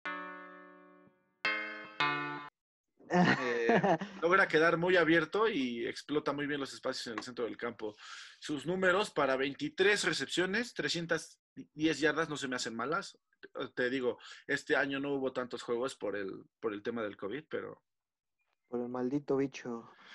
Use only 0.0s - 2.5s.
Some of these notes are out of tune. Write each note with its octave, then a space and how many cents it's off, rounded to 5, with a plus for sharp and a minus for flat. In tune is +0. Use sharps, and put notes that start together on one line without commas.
F#3 -20 D4 +0
A3 -45 D#4 +0 C5 +15
D3 -15 F4 +40 A#4 +15